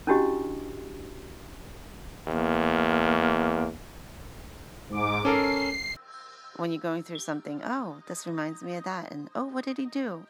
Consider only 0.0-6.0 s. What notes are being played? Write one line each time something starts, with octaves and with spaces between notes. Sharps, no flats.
C#4 D4 E4 F#4 G4 D#5
E2 A#3
G#2 D6
C#4 A4 A#4 C7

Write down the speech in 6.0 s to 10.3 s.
when you're going through something, oh, this reminds me of that. And oh, what did he do?